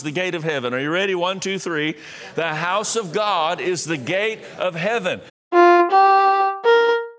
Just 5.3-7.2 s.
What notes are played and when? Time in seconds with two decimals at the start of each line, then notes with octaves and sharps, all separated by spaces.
5.54 F4
5.91 G4
6.65 A#4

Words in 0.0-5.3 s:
the gate of heaven? Are you ready? One, two, three. The house of God is the gate of heaven.